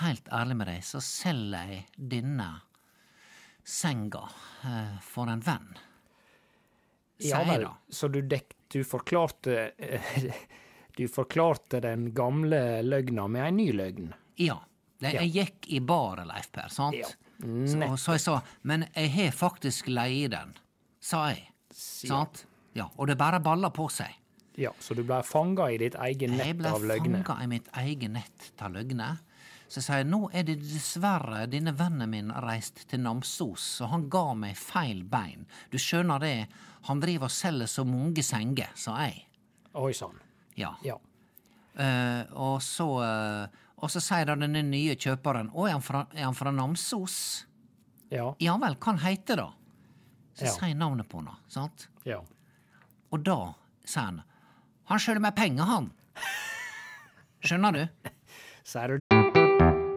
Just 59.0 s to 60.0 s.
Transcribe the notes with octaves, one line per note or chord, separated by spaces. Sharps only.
A2 G4
E3 G4
E2